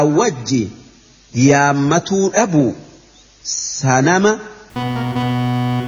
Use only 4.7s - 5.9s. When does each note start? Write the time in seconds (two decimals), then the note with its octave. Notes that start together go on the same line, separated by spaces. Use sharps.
4.76 B2 B3
4.96 A#3
5.16 B2 B3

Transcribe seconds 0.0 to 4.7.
وجي. يا متو أبو. سنما